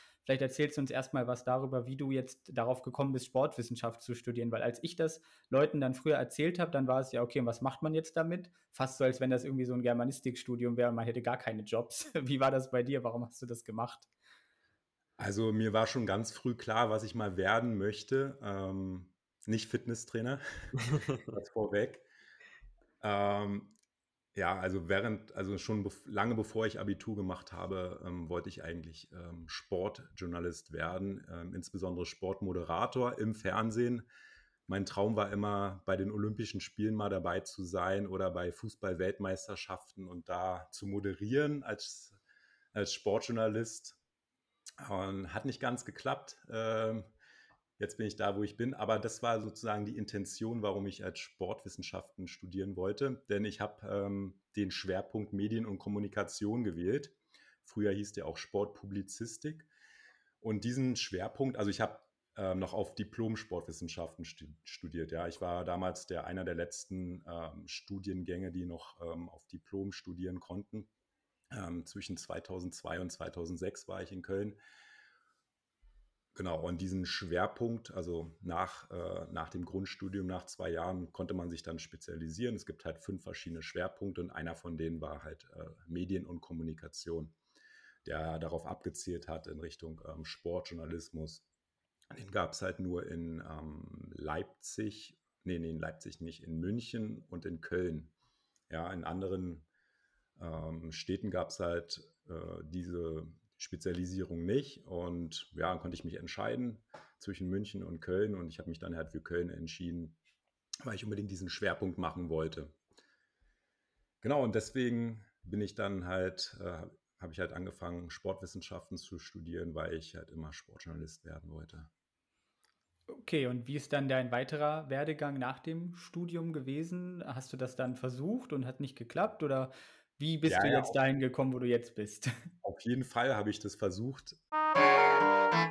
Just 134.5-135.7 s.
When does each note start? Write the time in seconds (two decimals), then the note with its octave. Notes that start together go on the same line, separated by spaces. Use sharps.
134.53 D#4
134.75 F#2 C#3 D4 C#5
134.97 A#4
135.20 G2
135.51 E3 A3 A#3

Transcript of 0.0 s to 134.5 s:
Vielleicht erzählst du uns erstmal was darüber, wie du jetzt darauf gekommen bist, Sportwissenschaft zu studieren. Weil als ich das Leuten dann früher erzählt habe, dann war es ja, okay, und was macht man jetzt damit? Fast so, als wenn das irgendwie so ein Germanistikstudium wäre und man hätte gar keine Jobs. Wie war das bei dir? Warum hast du das gemacht? Also mir war schon ganz früh klar, was ich mal werden möchte. Ähm, nicht Fitnesstrainer, das vorweg. Ähm, ja, also während, also schon be lange bevor ich Abitur gemacht habe, ähm, wollte ich eigentlich ähm, Sportjournalist werden, ähm, insbesondere Sportmoderator im Fernsehen. Mein Traum war immer, bei den Olympischen Spielen mal dabei zu sein oder bei Fußball-Weltmeisterschaften und da zu moderieren als, als Sportjournalist. Und hat nicht ganz geklappt. Ähm, jetzt bin ich da, wo ich bin. Aber das war sozusagen die Intention, warum ich als Sportwissenschaften studieren wollte. Denn ich habe ähm, den Schwerpunkt Medien und Kommunikation gewählt. Früher hieß der auch Sportpublizistik. Und diesen Schwerpunkt, also ich habe ähm, noch auf Diplom-Sportwissenschaften studiert. Ja, ich war damals der einer der letzten ähm, Studiengänge, die noch ähm, auf Diplom studieren konnten. Ähm, zwischen 2002 und 2006 war ich in Köln. Genau, und diesen Schwerpunkt, also nach, äh, nach dem Grundstudium, nach zwei Jahren, konnte man sich dann spezialisieren. Es gibt halt fünf verschiedene Schwerpunkte und einer von denen war halt äh, Medien und Kommunikation, der darauf abgezielt hat in Richtung ähm, Sportjournalismus. Den gab es halt nur in ähm, Leipzig, nee, nee, in Leipzig nicht, in München und in Köln. Ja, in anderen ähm, Städten gab es halt äh, diese Spezialisierung nicht. Und ja, dann konnte ich mich entscheiden zwischen München und Köln. Und ich habe mich dann halt für Köln entschieden, weil ich unbedingt diesen Schwerpunkt machen wollte. Genau, und deswegen bin ich dann halt, äh, habe ich halt angefangen, Sportwissenschaften zu studieren, weil ich halt immer Sportjournalist werden wollte. Okay, und wie ist dann dein weiterer Werdegang nach dem Studium gewesen? Hast du das dann versucht und hat nicht geklappt? Oder wie bist ja, du jetzt dahin gekommen, wo du jetzt bist? Auf jeden Fall habe ich das versucht.